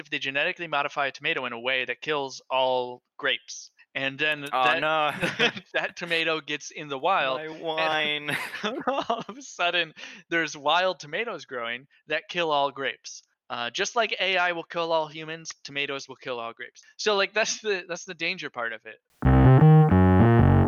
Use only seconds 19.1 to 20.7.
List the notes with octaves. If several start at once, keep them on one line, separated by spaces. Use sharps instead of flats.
C2
C3
D#3
F#2
A#2
F#1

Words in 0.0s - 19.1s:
if they genetically modify a tomato in a way that kills all grapes and then Oh that, no! that tomato gets in the wild My wine. all of a sudden there's wild tomatoes growing that kill all grapes Uh, just like AI will kill all humans, tomatoes will kill all grapes. So like that's the that's the danger part of it.